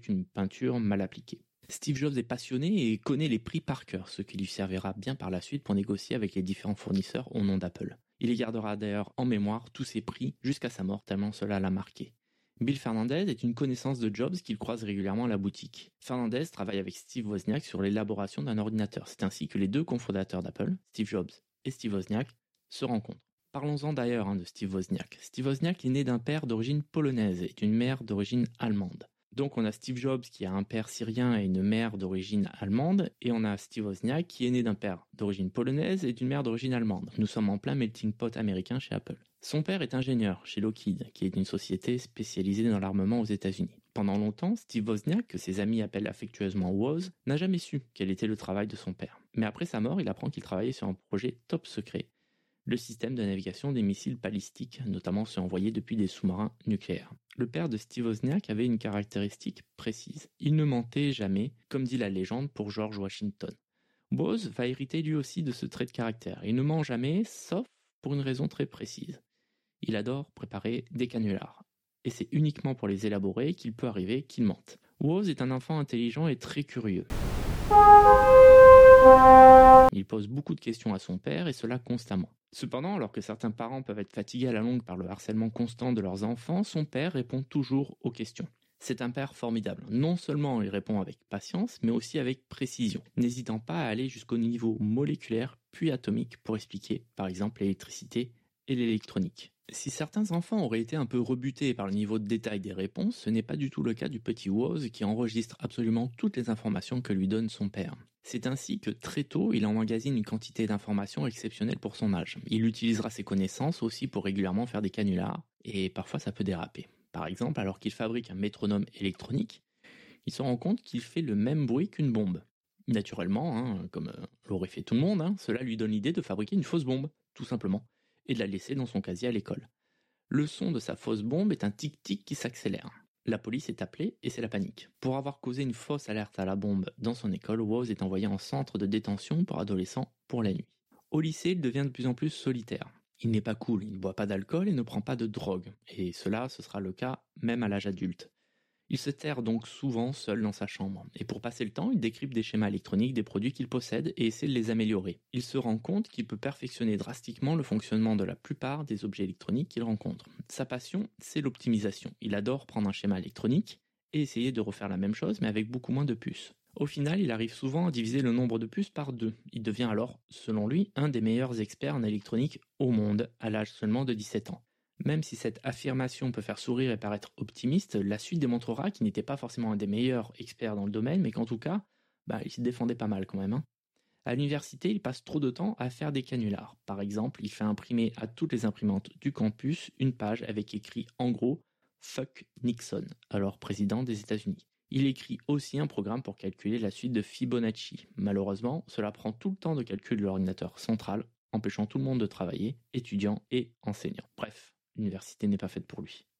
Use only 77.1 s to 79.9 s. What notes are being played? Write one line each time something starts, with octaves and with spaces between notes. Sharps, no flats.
G#4
C5
C4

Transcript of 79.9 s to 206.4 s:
Il pose beaucoup de questions à son père et cela constamment. Cependant, alors que certains parents peuvent être fatigués à la longue par le harcèlement constant de leurs enfants, son père répond toujours aux questions. C'est un père formidable. Non seulement il répond avec patience, mais aussi avec précision, n'hésitant pas à aller jusqu'au niveau moléculaire puis atomique pour expliquer, par exemple, l'électricité et l'électronique. Si certains enfants auraient été un peu rebutés par le niveau de détail des réponses, ce n'est pas du tout le cas du petit Woz qui enregistre absolument toutes les informations que lui donne son père. C'est ainsi que très tôt, il emmagasine une quantité d'informations exceptionnelle pour son âge. Il utilisera ses connaissances aussi pour régulièrement faire des canulars, et parfois ça peut déraper. Par exemple, alors qu'il fabrique un métronome électronique, il se rend compte qu'il fait le même bruit qu'une bombe. Naturellement, hein, comme euh, l'aurait fait tout le monde, hein, cela lui donne l'idée de fabriquer une fausse bombe, tout simplement et de la laisser dans son casier à l'école. Le son de sa fausse bombe est un tic-tic qui s'accélère. La police est appelée et c'est la panique. Pour avoir causé une fausse alerte à la bombe dans son école, Woz est envoyé en centre de détention pour adolescents pour la nuit. Au lycée, il devient de plus en plus solitaire. Il n'est pas cool, il ne boit pas d'alcool et ne prend pas de drogue. Et cela, ce sera le cas même à l'âge adulte. Il se terre donc souvent seul dans sa chambre, et pour passer le temps, il décrypte des schémas électroniques des produits qu'il possède et essaie de les améliorer. Il se rend compte qu'il peut perfectionner drastiquement le fonctionnement de la plupart des objets électroniques qu'il rencontre. Sa passion, c'est l'optimisation. Il adore prendre un schéma électronique et essayer de refaire la même chose mais avec beaucoup moins de puces. Au final, il arrive souvent à diviser le nombre de puces par deux. Il devient alors, selon lui, un des meilleurs experts en électronique au monde, à l'âge seulement de 17 ans. Même si cette affirmation peut faire sourire et paraître optimiste, la suite démontrera qu'il n'était pas forcément un des meilleurs experts dans le domaine, mais qu'en tout cas, bah, il se défendait pas mal quand même. Hein. À l'université, il passe trop de temps à faire des canulars. Par exemple, il fait imprimer à toutes les imprimantes du campus une page avec écrit en gros Fuck Nixon, alors président des États-Unis. Il écrit aussi un programme pour calculer la suite de Fibonacci. Malheureusement, cela prend tout le temps de calcul de l'ordinateur central, empêchant tout le monde de travailler, étudiants et enseignants. Bref, l'université n'est pas faite pour lui.